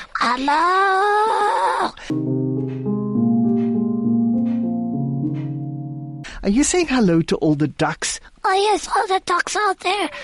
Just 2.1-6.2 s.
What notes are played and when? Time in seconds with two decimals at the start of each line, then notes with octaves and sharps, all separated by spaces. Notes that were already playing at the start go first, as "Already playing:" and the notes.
Already playing: C3 D#3
2.26 C3
2.57 G#4
2.86 G#3
3.15 A#2
3.44 G4
3.74 G#3
4.04 A#2
4.34 C4
4.63 F3
4.93 C#3
5.23 D#3